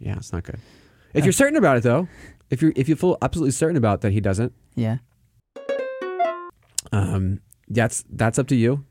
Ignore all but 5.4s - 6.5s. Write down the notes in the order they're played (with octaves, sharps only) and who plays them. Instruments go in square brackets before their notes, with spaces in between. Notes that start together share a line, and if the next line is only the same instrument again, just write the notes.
[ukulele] C#5
C#5
C5
F#4
[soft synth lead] F5
[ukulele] F4 [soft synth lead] E5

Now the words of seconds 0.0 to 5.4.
Yeah, it's not good. If you're certain about it, though, if you're if you feel absolutely certain about that he doesn't, Yeah.